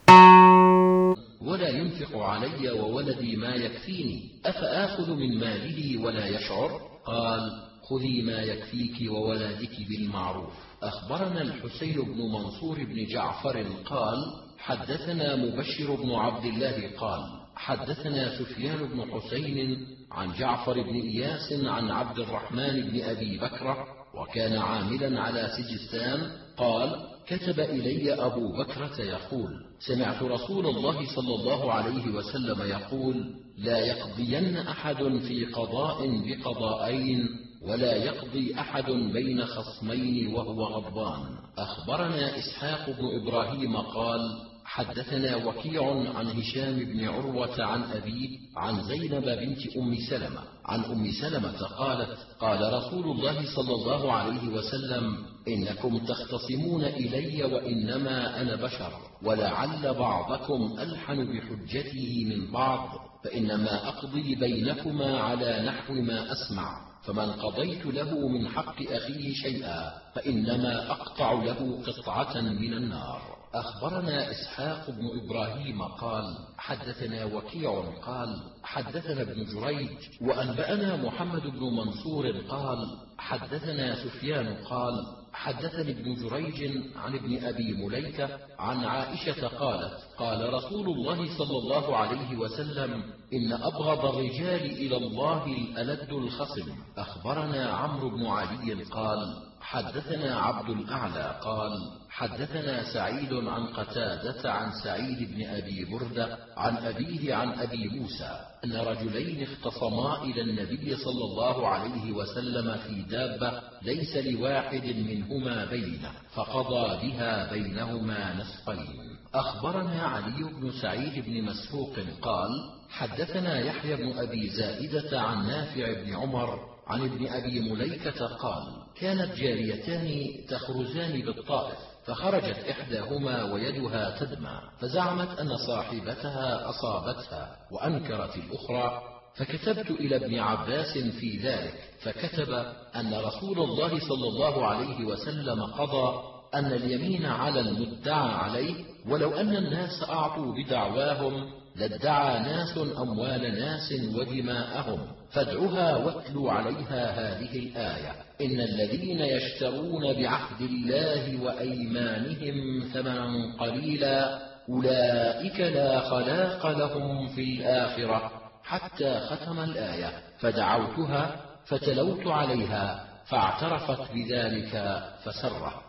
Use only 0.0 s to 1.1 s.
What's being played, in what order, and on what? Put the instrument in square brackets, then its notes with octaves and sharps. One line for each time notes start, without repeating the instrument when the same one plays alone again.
[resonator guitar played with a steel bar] F#3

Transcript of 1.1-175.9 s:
ولا ينفق علي وولدي ما يكفيني أفآخذ من ماله ولا يشعر؟ قال خذي ما يكفيك وولدك بالمعروف. أخبرنا الحسين بن منصور بن جعفر قال حدثنا مبشر بن عبد الله قال حدثنا سفيان بن حسين عن جعفر بن إياس عن عبد الرحمن بن أبي بكره وكان عاملا على سجستان قال كتب إلي أبو بكرة يقول سمعت رسول الله صلى الله عليه وسلم يقول لا يقضين أحد في قضاء بقضاءين ولا يقضي أحد بين خصمين وهو غضبان. أخبرنا إسحاق بن إبراهيم قال حدثنا وكيع عن هشام بن عروة عن ابيه عن زينب بنت أم سلمة. عن أم سلمة قالت قال رسول الله صلى الله عليه وسلم إنكم تختصمون إلي وإنما أنا بشر ولعل بعضكم ألحن بحجته من بعض فإنما أقضي بينكما على نحو ما أسمع فمن قضيت له من حق أخيه شيئا فإنما أقطع له قطعة من النار. أخبرنا إسحاق بن إبراهيم قال حدثنا وكيع قال حدثنا ابن جريج وأنبأنا محمد بن منصور قال حدثنا سفيان قال حدثني ابن جريج عن ابن أبي مليكة عن عائشة قالت قال رسول الله صلى الله عليه وسلم إن أبغض الرجال إلى الله الألد الخصم. أخبرنا عمرو بن علي قال حدثنا عبد الأعلى قال حدثنا سعيد عن قتادة عن سعيد بن أبي بردة عن أبيه عن أبي موسى أن رجلين اختصما إلى النبي صلى الله عليه وسلم في دابة ليس لواحد منهما بينه فقضى بها بينهما نصفين. أخبرنا علي بن سعيد بن مسروق قال حدثنا يحيى بن أبي زائدة عن نافع بن عمر عن ابن أبي مليكة قال كانت جاريتان تخرجان بالطائف فخرجت إحداهما ويدها تدمع فزعمت أن صاحبتها أصابتها وأنكرت الأخرى فكتبت إلى ابن عباس في ذلك فكتب أن رسول الله صلى الله عليه وسلم قضى أن اليمين على المدعى عليه ولو أن الناس أعطوا بدعواهم لادعى ناس أموال ناس ودماءهم فادعها واتلوا عليها هذه الآية. إن الذين يشترون بعهد الله وأيمانهم ثمنا قليلا أولئك لا خلاق لهم في الآخرة حتى ختم الآية. فدعوتها فتلوت عليها. فاعترفت بذلك فسره.